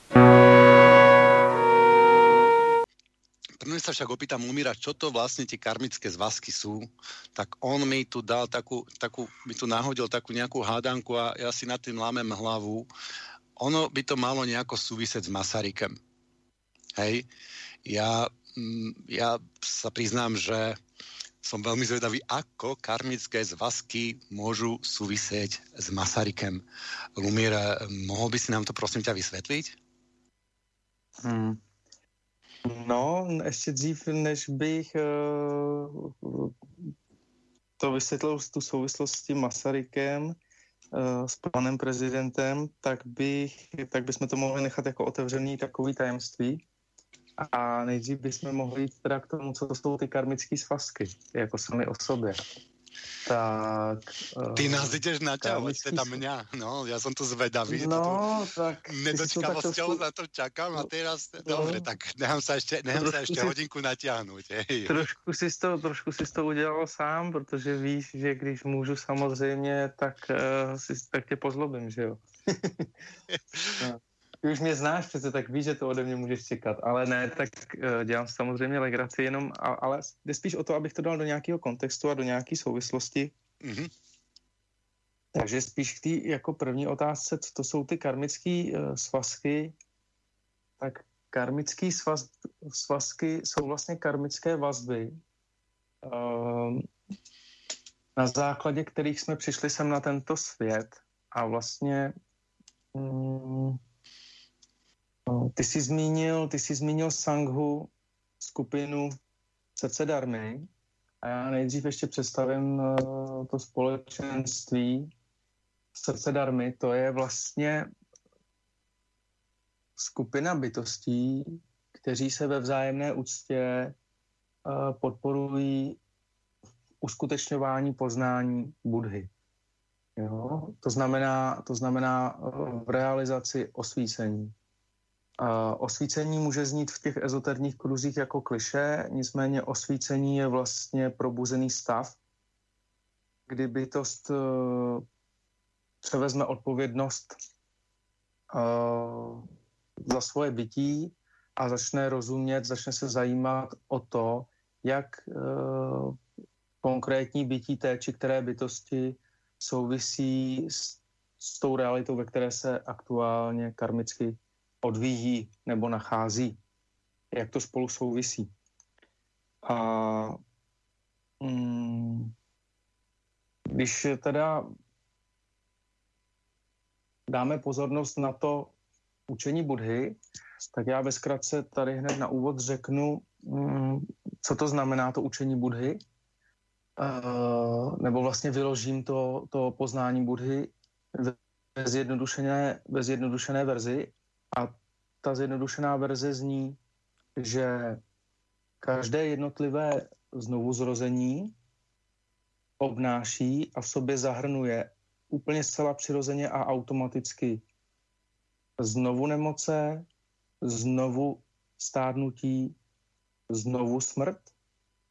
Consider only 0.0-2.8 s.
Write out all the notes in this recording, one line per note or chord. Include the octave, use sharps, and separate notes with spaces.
B2 B4 C#5
A#4